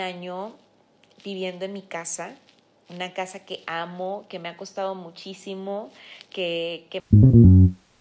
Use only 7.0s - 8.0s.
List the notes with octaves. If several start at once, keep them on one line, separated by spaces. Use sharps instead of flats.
G#2
C3
A#2
F#2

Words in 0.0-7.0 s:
año viviendo en mi casa, una casa que amo, que me ha costado muchísimo, que, que